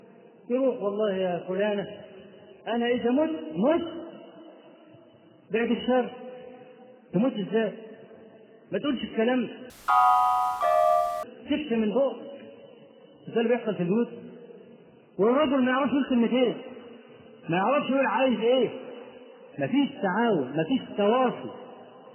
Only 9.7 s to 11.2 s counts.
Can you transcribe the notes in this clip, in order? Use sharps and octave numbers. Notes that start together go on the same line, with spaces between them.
F#5 G#5 B5 C#6 D#6 F6
D#5 F5 D6